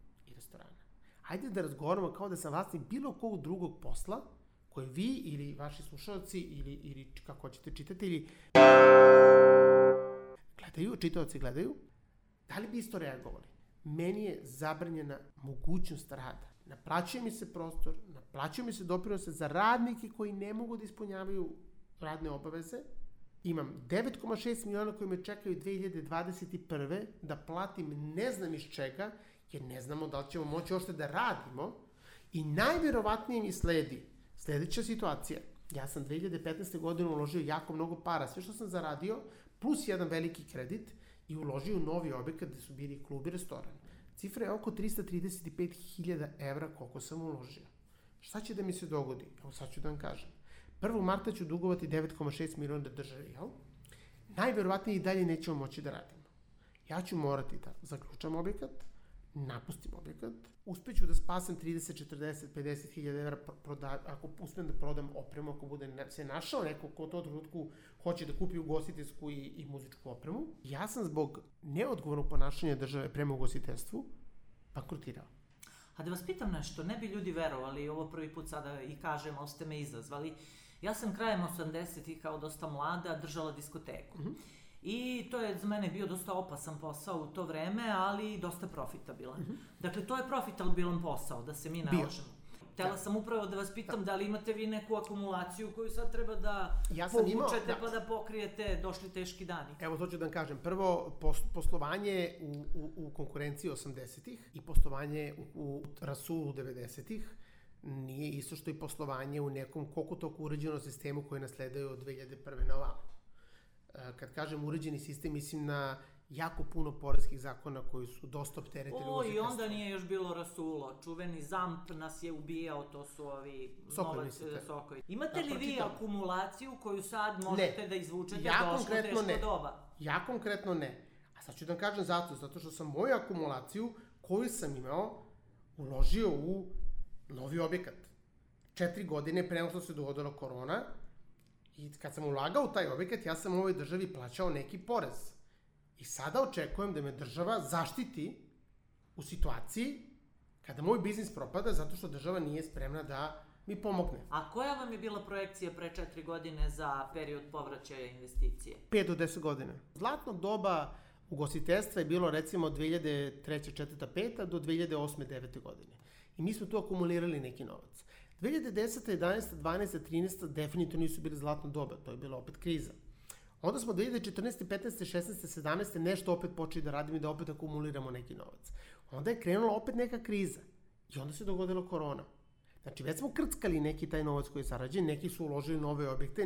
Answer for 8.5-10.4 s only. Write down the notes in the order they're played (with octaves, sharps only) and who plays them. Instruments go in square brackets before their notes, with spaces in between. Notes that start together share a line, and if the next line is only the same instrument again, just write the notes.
[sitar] G2 C3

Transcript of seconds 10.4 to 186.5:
gledaju, čitaoci gledaju, da li bi isto reagovali? Meni je zabranjena mogućnost rada. Naplaćuje mi se prostor, naplaćuje mi se doprinose za radnike koji ne mogu da ispunjavaju radne obaveze. Imam 9,6 miliona koji me čekaju 2021. da platim ne znam iz čega, jer ne znamo da li ćemo moći ošte da radimo. I najverovatnije mi sledi sledeća situacija. Ja sam 2015. godine uložio jako mnogo para, sve što sam zaradio, plus jedan veliki kredit i uložio u novi objekat gde su bili klub i restoran. Cifra je oko 335.000 evra koliko sam uložio. Šta će da mi se dogodi? Evo sad ću da vam kažem. 1. marta ću dugovati 9,6 miliona državi, jel? Najverovatnije i dalje nećemo moći da radimo. Ja ću morati da zaključam objekat, napustim objekat, uspeću da spasem 30, 40, 50 hiljada evra pro- proda, ako uspem da prodam opremu, ako bude se našao neko ko to trenutku hoće da kupi ugostiteljsku i, i muzičku opremu. Ja sam zbog neodgovornog ponašanja države prema ugostiteljstvu bankrotirao. A da vas pitam nešto, ne bi ljudi verovali, ovo prvi put sada i kažem, ali ste me izazvali. Ja sam krajem 80-ih kao dosta mlada držala diskoteku. Mhm. I to je za mene bio dosta opasan posao u to vreme, ali dosta profitabilan. Dakle, to je profitabilan posao, da se mi. Bio. nalažemo. Tela Da. sam upravo da vas pitam da. li imate vi neku akumulaciju koju sad treba da Ja sam imao, da. pa da pokrijete došli teški dani. Evo to ću da vam kažem. Prvo, pos, poslovanje u, u, u konkurenciji 80-ih i poslovanje u, u Rasulu 90-ih nije isto što i poslovanje u nekom koliko toliko uređenom sistemu koji nasledaju od 2001. na ovamo. E, Kad kažem uređeni sistem, mislim na jako puno poreskih zakona koji su dosta opteretili O, i onda nije još bilo rasulo. Čuveni zamp nas je ubijao, to su ovi Sokoj, novac e, sokoj. Imate Da, li vi akumulaciju koju sad možete da izvučete Ja došlo konkretno teško ne. doba? Ja konkretno ne. A sad ću da vam kažem zato, zato što sam moju akumulaciju koju sam imao uložio u novi objekat. Četiri godine pre nego što se dogodila korona i kad sam ulagao u taj objekat, ja sam ovoj državi plaćao neki porez. I sada očekujem da me država zaštiti u situaciji kada moj biznis propada zato što država nije spremna da mi pomogne. A koja vam je bila projekcija pre četiri godine za period povraćaja investicije? 5 do 10 godina. Zlatno doba ugostiteljstva je bilo recimo 2003. 4. 5. do 2008. 9. godine. I mi smo tu akumulirali neki novac. 2010. 11. 12. 13. definitivno nisu bili zlatno doba, to je bila opet kriza. Onda smo 2014. 15. 16. 17. nešto opet počeli da radimo i da opet akumuliramo neki novac. Onda je krenula opet neka kriza. I onda se dogodila korona. Znači, već smo krckali neki taj novac koji je zarađen, neki su uložili nove objekte,